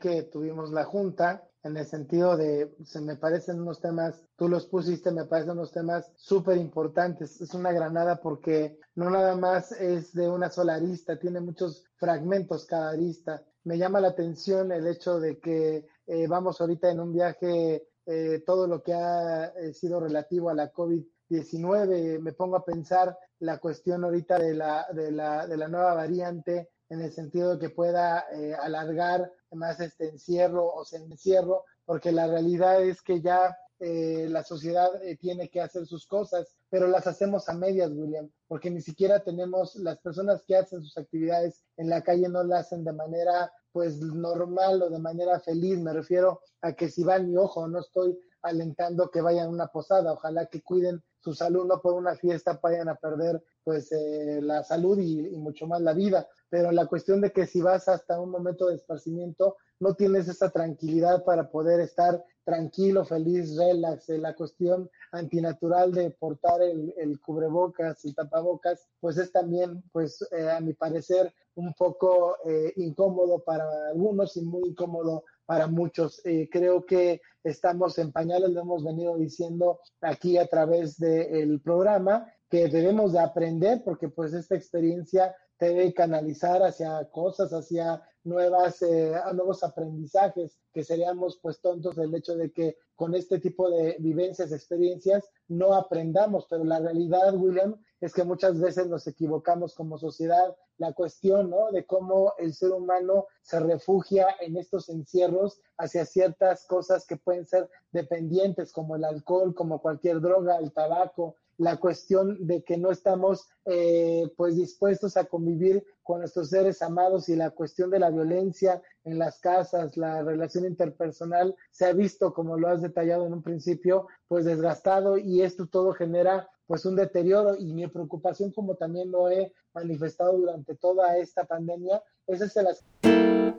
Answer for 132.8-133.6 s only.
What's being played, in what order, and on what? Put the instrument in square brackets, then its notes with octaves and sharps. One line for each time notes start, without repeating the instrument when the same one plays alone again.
[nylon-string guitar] G3 A#3 E4 A4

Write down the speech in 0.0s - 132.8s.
que tuvimos la junta en el sentido de, se me parecen unos temas, tú los pusiste, me parecen unos temas súper importantes. Es una granada porque no nada más es de una sola arista, tiene muchos fragmentos cada arista. Me llama la atención el hecho de que eh, vamos ahorita en un viaje, eh, todo lo que ha eh, sido relativo a la COVID 19, me pongo a pensar la cuestión ahorita de la, de la, de la nueva variante en el sentido de que pueda eh, alargar más este encierro o se encierro, porque la realidad es que ya eh, la sociedad eh, tiene que hacer sus cosas, pero las hacemos a medias, William, porque ni siquiera tenemos, las personas que hacen sus actividades en la calle no las hacen de manera pues normal o de manera feliz, me refiero a que si van mi ojo, no estoy alentando que vayan a una posada, ojalá que cuiden su salud, no por una fiesta vayan a perder pues eh, la salud y, mucho más la vida, pero la cuestión de que si vas hasta un momento de esparcimiento, no tienes esa tranquilidad para poder estar tranquilo, feliz, relax, eh, la cuestión antinatural de portar el, el cubrebocas, el tapabocas, pues es también, pues eh, a mi parecer, un poco eh, incómodo para algunos y muy incómodo para muchos. Eh, creo que estamos en pañales, lo hemos venido diciendo aquí a través del programa, que debemos de aprender porque pues esta experiencia debe canalizar hacia cosas, hacia nuevas, eh, nuevos aprendizajes, que seríamos pues tontos del hecho de que con este tipo de vivencias, experiencias, no aprendamos, pero la realidad, William, es que muchas veces nos equivocamos como sociedad, la cuestión, ¿no? De cómo el ser humano se refugia en estos encierros hacia ciertas cosas que pueden ser dependientes, como el alcohol, como cualquier droga, el tabaco, la cuestión de que no estamos eh, pues dispuestos a convivir con nuestros seres amados y la cuestión de la violencia en las casas, la relación interpersonal se ha visto, como lo has detallado en un principio, pues desgastado y esto todo genera pues un deterioro. Y mi preocupación como también lo he manifestado durante toda esta pandemia es hacia las